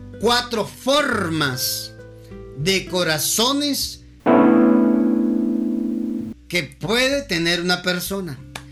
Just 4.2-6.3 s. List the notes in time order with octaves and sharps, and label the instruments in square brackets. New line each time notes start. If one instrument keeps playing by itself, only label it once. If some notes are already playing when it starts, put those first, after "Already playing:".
[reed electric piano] A3 B3 C#4 D4 E4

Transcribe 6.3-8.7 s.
que puede tener una persona.